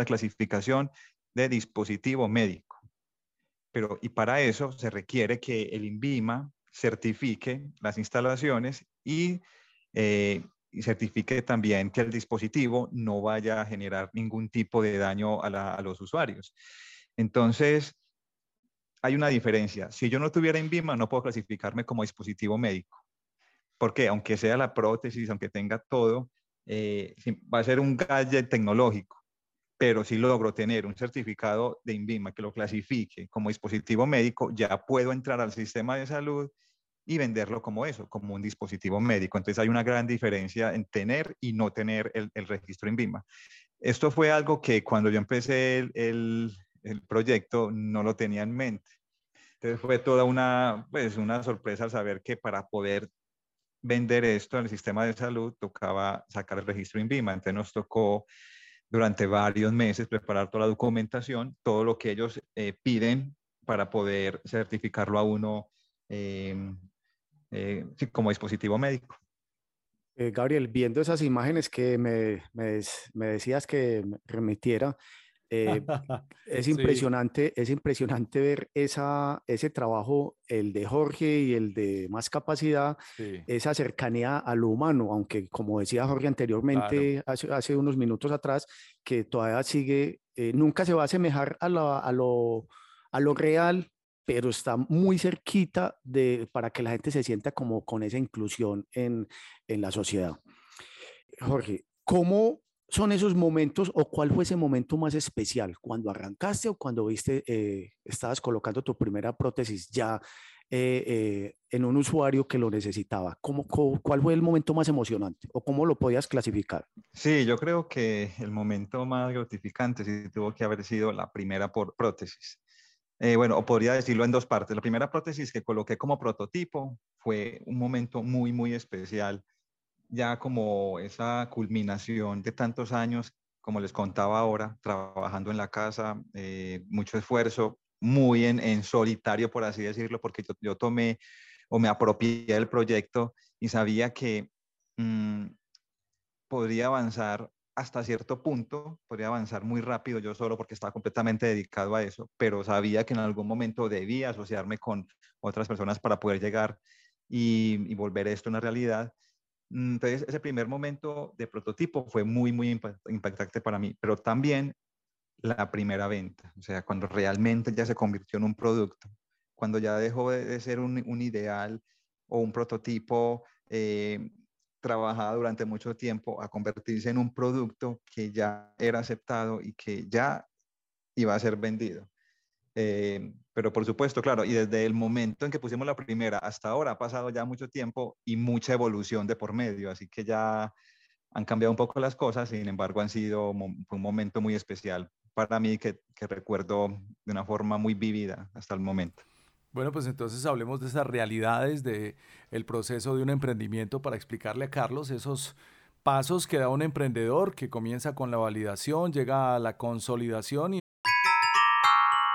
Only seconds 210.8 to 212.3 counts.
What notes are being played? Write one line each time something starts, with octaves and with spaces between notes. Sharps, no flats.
B5 G#6 B6 C#7 D#7
A#5 E6 A6 B6 D7 D#7
A6 F7
C6 D6 A#6 E7 F7 G7
G#5 C#6 E6 F6 G6 C7
F#7